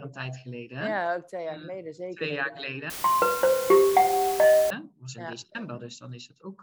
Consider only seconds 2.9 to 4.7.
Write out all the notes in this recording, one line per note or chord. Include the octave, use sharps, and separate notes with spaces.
C6
B4
C5
G4
F#5
D#5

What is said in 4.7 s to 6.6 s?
Dat was in december, dus dan is het ook...